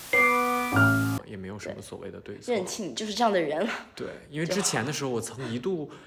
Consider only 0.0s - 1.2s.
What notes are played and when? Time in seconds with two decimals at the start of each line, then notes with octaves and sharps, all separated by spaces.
0.13 B3 B4 D6 C7
0.72 A1 F6